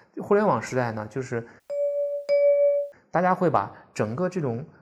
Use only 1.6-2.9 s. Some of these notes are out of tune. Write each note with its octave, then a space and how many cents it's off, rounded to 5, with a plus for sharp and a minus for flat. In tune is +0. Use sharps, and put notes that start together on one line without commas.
D5 -40
D5 -45